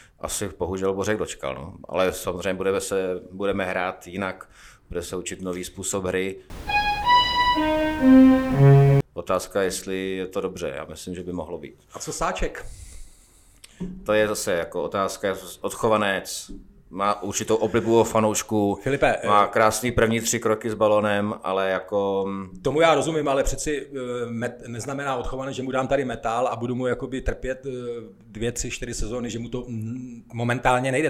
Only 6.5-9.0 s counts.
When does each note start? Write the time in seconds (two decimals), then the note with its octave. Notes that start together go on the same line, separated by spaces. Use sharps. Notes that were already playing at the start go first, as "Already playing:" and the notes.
6.68 G#5
7.05 B5
7.56 D#4
8.03 C4
8.58 C#3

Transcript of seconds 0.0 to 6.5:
asi bohužel Bořek dočkal. No. Ale samozřejmě budeme, se, budeme hrát jinak, bude se učit nový způsob hry.